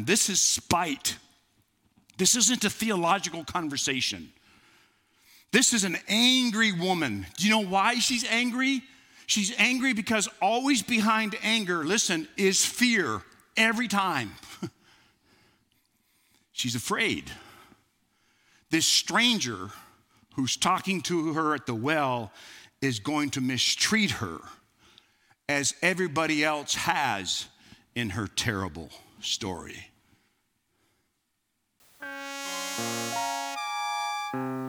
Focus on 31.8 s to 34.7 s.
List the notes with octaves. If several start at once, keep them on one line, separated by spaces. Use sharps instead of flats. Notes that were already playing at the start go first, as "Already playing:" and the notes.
C#4 G6
F#3 D4 C6
A#2 A#3 C5
F5 G#5 A#5
D6
C3